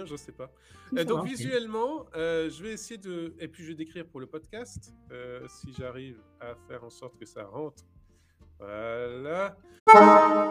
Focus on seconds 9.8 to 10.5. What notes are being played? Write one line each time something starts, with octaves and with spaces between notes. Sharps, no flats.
A4
G#3
D#4